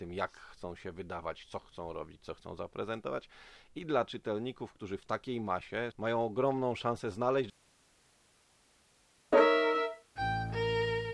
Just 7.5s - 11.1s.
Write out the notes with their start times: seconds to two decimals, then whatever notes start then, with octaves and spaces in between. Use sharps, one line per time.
9.32 D#4 A#4 C#5 D#5 E5
10.17 A1 G5
10.52 A#4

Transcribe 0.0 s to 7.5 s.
tym, jak chcą się wydawać, co chcą robić, co chcą zaprezentować, i dla czytelników, którzy w takiej masie mają ogromną szansę znaleźć